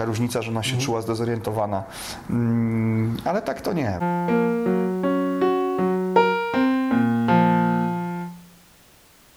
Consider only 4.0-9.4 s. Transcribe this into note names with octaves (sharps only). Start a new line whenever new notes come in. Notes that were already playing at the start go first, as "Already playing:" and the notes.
Already playing: F3
A#3
F#3
C#4
F#4
F#3
A#4
C4
A#2
F3